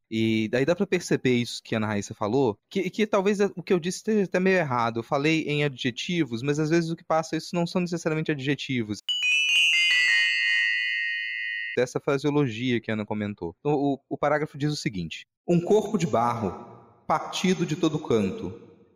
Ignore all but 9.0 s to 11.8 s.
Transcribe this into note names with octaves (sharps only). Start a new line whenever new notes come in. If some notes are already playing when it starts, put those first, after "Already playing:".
F#7
D#7
E7
F7
F#7
C7
B6
A#6